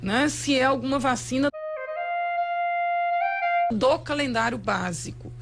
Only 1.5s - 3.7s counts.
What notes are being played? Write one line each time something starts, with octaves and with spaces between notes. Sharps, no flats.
D#5
C5
D#5
F5
F5
F5
G5
F5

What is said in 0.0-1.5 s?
né? Se é alguma vacina